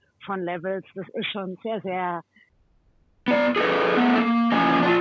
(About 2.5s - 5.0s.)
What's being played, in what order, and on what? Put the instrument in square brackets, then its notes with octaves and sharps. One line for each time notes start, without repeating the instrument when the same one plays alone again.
[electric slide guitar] B3 D5
G#4 A4 B4 D#5
A3 B3
A#3
E2 F3 A#3 C#4 D#5 G#5
D4 F4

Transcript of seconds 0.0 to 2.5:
von Levels. Das ist schon sehr, sehr